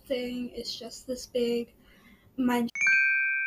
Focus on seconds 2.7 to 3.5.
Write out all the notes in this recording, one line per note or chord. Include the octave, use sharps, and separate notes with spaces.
C#7
D7
G6
D#7